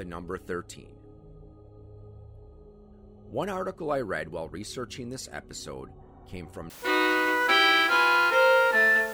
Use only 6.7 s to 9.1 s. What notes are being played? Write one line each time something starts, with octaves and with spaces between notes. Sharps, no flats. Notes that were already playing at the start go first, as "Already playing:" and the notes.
D#4 F#4 B4
E4 G4 G5
F4 B4 G#5
A#4 C5
A3 A5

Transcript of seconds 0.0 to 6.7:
number 13. One article I read while researching this episode came from